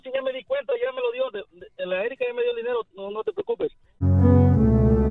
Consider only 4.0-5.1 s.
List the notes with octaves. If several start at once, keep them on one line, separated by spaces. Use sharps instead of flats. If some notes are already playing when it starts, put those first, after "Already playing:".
Already playing: F#2 C#3
B3
C#2 B2 A3